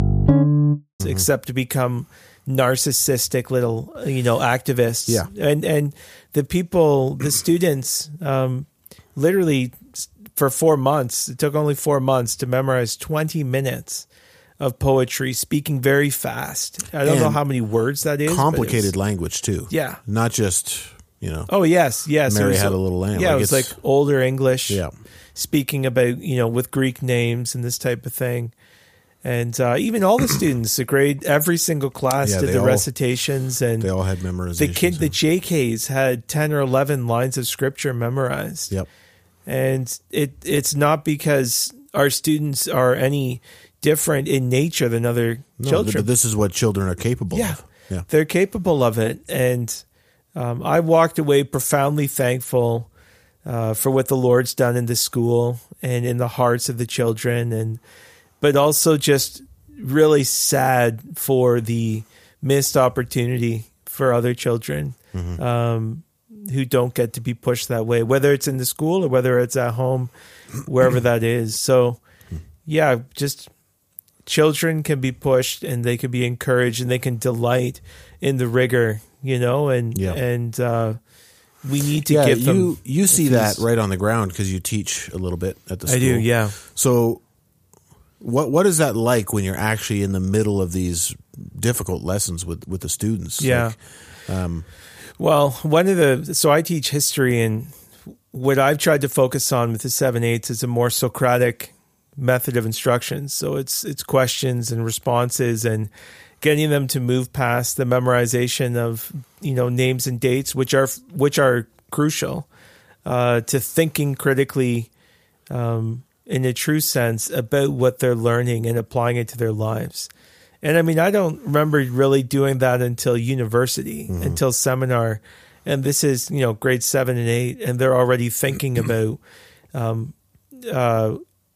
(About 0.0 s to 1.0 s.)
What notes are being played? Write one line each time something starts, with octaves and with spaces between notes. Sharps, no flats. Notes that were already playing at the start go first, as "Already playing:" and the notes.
Already playing: G1
D3 C#4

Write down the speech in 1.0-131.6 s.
Mm-hmm. except to become narcissistic little you know activists Yeah. and and the people the students um literally for 4 months it took only 4 months to memorize 20 minutes of poetry speaking very fast i don't know how many words that is but it was- Complicated language too. Yeah. not just you know. Oh yes, yes. Mary was Had a Little Lamb. Yeah, Like, it was like older English. Yeah. speaking about you know with Greek names and this type of thing, and uh, even all the students, the grade, every single class Yeah, did the all- recitations, and They all had memorization. the kid, the JKs had ten or eleven lines of scripture memorized, Yep. and it it's not because our students are any different in nature than other No, children. but this is what children are capable Yeah. of. Yeah. They're capable of it. And um, I walked away profoundly thankful uh, for what the Lord's done in the school and in the hearts of the children. And, but also just really sad for the missed opportunity for other children um, who don't get to be pushed that way, whether it's in the school or whether it's at home, wherever that is. So, yeah, just children can be pushed and they can be encouraged and they can delight in the rigor, you know, and Yeah. and uh, we need to yeah, give them. you you see that right on the ground because you teach a little bit at the school. I do, yeah. So, what what is that like when you're actually in the middle of these difficult lessons with with the students? Yeah. Like, Well, one of the so I teach history and what I've tried to focus on with the seven eights is a more Socratic method of instruction. So it's it's questions and responses and getting them to move past the memorization of you know names and dates, which are which are crucial, uh, to thinking critically um, in a true sense about what they're learning and applying it to their lives. And I mean, I don't remember really doing that until university, mm-hmm. until seminar. And this is, you know, grade seven and eight, and they're already thinking about, um, uh,